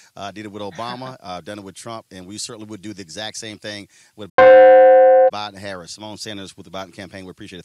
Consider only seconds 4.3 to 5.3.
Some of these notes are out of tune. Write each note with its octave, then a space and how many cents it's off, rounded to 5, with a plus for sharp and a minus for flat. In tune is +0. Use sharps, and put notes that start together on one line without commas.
C5 +0 F#5 +0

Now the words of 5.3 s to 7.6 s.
Biden Harris. Symone Sanders with the Biden campaign. We appreciate it.